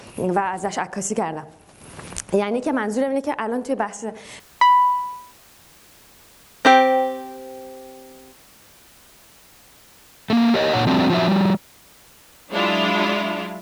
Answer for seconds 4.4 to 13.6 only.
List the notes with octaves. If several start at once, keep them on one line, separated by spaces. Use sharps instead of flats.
B5
C4 G4 C5
A3 A#3
G4 A#4 C#5 D#5
A#2 C#5 F#5
F3 G3 A3 C4 D4 F#4
F3 F#3 F#4 E5
F3 G3
F#3 G#3 D4 E4 F4